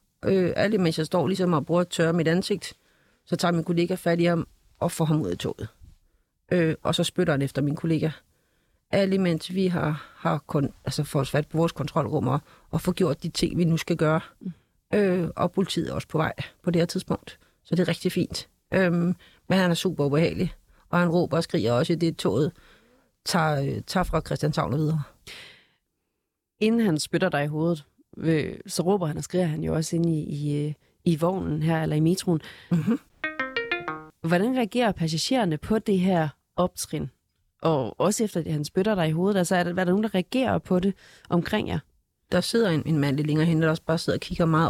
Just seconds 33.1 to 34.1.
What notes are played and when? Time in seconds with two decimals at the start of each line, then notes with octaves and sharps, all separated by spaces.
33.24 D#4
33.39 C4
33.56 A#4
33.72 F4
33.88 D#3